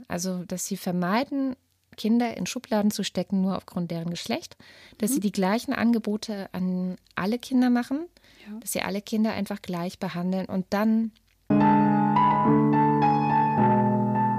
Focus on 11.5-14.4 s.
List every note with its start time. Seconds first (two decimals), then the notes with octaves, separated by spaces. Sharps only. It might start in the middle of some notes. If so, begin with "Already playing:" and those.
Already playing: D3 G#3 G#5
11.60 A5
12.16 B5
12.31 B5
12.45 D3 A3
12.73 A5
13.02 G#5
13.30 A5
13.58 B2 G#3 A5
14.15 A5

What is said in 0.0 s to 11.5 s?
Also, dass sie vermeiden, Kinder in Schubladen zu stecken, nur aufgrund deren Geschlecht, dass mhm. sie die gleichen Angebote an alle Kinder machen, ja. dass sie alle Kinder einfach gleich behandeln und dann